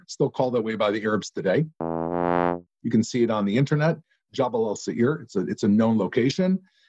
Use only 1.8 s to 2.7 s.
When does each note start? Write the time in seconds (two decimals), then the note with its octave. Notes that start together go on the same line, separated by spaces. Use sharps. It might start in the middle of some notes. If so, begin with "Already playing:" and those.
Already playing: E2
2.09 F2